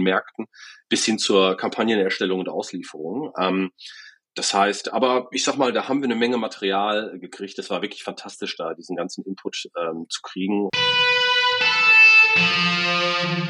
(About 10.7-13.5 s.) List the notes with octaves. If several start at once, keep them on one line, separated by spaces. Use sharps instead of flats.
B4
A4
F3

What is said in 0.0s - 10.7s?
Märkten bis hin zur Kampagnenerstellung und Auslieferung. Ähm, das heißt, aber ich sag mal, da haben wir eine Menge Material gekriegt. Das war wirklich fantastisch, da diesen ganzen Input ähm, zu kriegen.